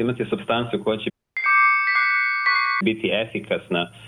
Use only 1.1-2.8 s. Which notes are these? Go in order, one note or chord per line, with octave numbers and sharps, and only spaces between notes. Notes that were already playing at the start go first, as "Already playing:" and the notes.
C7
D6 G6 C#7
B6
D6 F#6 C7
C#6 F#6 B6
C7
B6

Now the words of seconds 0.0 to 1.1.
imati substancu koja će